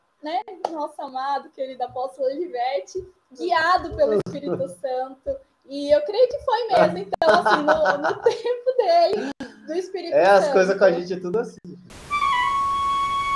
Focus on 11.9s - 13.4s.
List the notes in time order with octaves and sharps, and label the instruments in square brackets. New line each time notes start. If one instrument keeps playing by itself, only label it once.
[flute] D6
C#6
B5
C#6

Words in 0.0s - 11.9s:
né, nosso amado, querido apóstolo Olivete, guiado pelo Espírito Santo e eu creio que foi mesmo. Então, assim, no, no tempo dele, do Espírito é, Santo. É, as coisas com a gente é tudo assim.